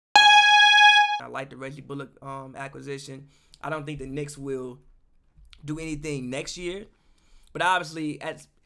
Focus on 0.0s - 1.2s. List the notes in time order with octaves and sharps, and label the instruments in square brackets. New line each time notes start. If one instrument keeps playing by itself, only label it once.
[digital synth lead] G#5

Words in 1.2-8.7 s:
I like the Reggie Bullock um, acquisition. I don't think the Knicks will do anything next year, but obviously, at